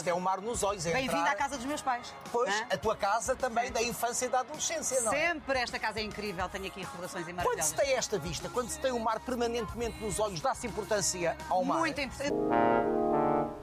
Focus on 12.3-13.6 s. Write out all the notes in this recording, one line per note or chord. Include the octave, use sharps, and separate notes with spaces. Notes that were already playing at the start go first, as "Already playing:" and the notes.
Already playing: C3 D#3 A#3 D#4 G#4
A#2
D#3 A#3 F4 G#4
D3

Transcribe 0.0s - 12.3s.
isto é um mar nos olhos. É Bem-vindo à casa dos meus pais. Pois, Hã? a tua casa também Sim. da infância e da adolescência, não é? Sempre esta casa é incrível, tenho aqui recordações Quando maravilhosas. se tem esta vista, quando se tem o mar permanentemente nos olhos, dá-se importância ao mar. Muito importante.